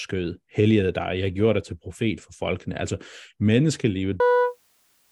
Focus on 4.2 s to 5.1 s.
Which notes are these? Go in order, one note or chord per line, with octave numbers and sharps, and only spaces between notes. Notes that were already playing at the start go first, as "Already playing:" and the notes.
Already playing: B4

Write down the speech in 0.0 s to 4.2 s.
skød, helligede dig. Jeg gjorde dig til profet for folkene. Altså menneskelivet